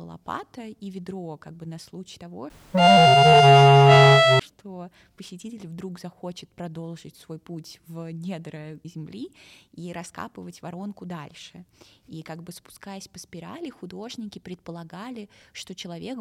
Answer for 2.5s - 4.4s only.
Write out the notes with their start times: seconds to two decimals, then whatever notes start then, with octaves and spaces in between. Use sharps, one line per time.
2.74 F#3
2.79 F3 F5
2.88 G3
2.97 E3
3.07 C3
3.15 C#3
3.24 D#3
3.33 D3
3.42 C#3
3.87 E5
4.24 C3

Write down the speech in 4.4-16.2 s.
что посетитель вдруг захочет продолжить свой путь в недра земли и раскапывать воронку дальше. И как бы спускаясь по спирали, художники предполагали, что человек